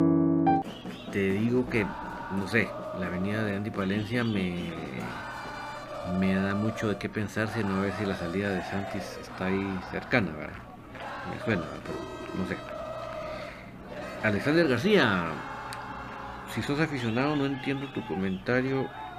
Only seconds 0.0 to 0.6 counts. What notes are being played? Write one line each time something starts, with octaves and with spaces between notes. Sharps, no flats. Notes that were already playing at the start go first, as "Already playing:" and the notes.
Already playing: F#2 E3
G5